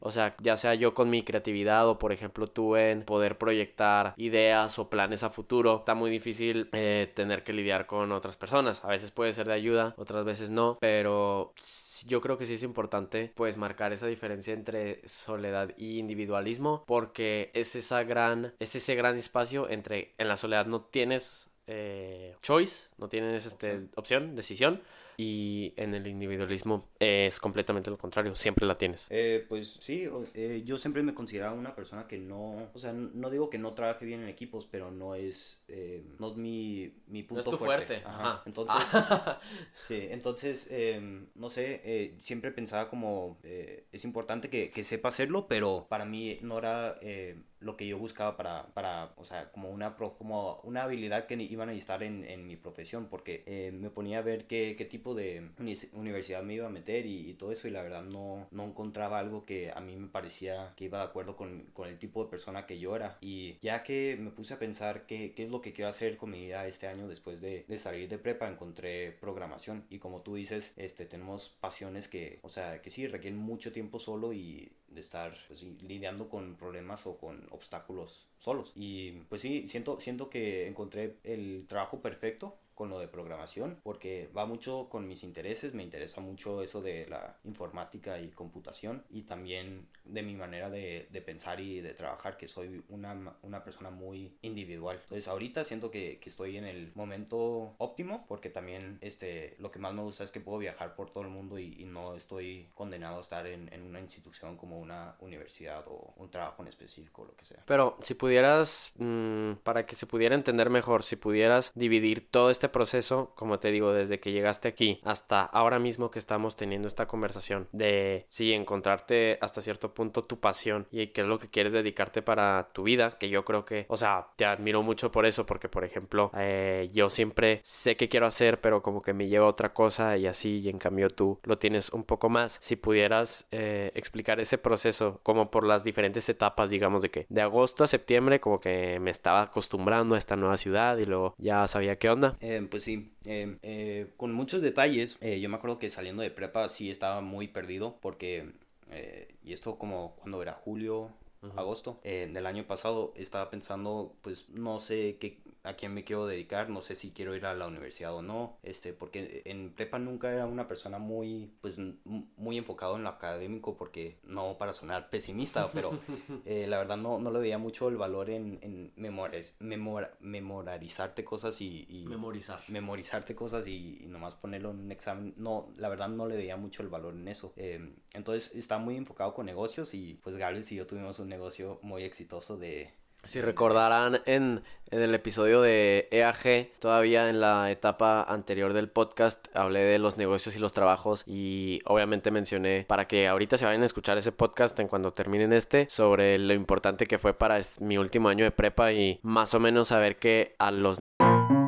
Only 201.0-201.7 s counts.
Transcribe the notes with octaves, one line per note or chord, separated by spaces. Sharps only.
A#2 F3 B5
C#3